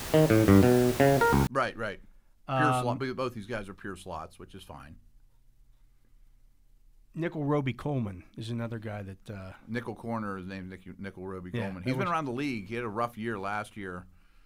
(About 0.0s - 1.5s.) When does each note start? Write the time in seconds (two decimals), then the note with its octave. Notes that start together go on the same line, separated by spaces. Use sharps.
0.14 D#3
0.30 A2
0.48 G2
0.63 B2
1.00 C#3
1.21 A#4
1.33 C#2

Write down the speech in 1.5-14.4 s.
Right, right. Pure Um, slot. Both these guys are pure slots, which is fine. Nickell Robey-Coleman is another guy that uh, Nickel corner is named Nick, Nickell Robey Yeah, Coleman. He's been around the league. He had a rough year last year,